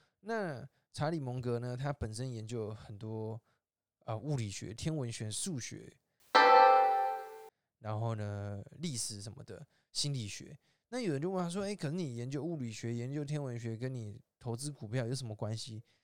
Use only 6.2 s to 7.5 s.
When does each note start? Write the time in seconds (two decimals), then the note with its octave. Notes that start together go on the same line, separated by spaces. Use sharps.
6.35 G4 A4 B4 C5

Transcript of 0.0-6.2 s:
那查理蒙格呢，他本身研究很多。啊，物理学、天文学、数学，